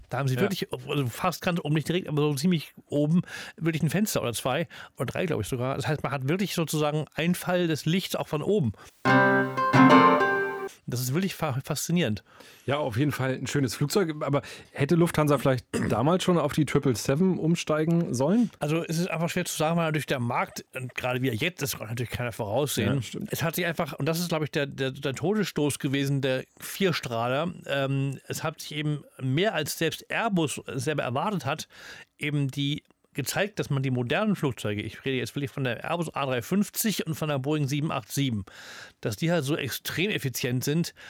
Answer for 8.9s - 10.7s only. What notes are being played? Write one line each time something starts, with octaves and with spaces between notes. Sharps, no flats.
C3 G3 C4
C5
C#3 E3 F#3 G#3 A3 C4
F3 G#3 C4 A4 A#4 D5
G4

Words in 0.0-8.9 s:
Da haben sie ja. wirklich, also fast ganz oben, nicht direkt, aber so ziemlich oben, wirklich ein Fenster oder zwei oder drei, glaube ich sogar. Das heißt, man hat wirklich sozusagen Einfall des Lichts auch von oben.